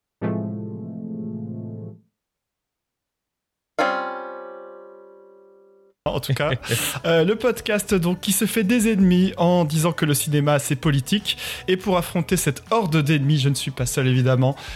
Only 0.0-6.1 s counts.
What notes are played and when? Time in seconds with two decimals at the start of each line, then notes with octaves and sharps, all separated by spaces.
0.21 A2 C3 E3 F3 G#3 A3
3.79 G3 C4 C#4 F4 F5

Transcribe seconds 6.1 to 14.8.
En tout cas, euh, le podcast donc qui se fait des ennemis en disant que le cinéma c'est politique. Et pour affronter cette horde d'ennemis, je ne suis pas seul évidemment.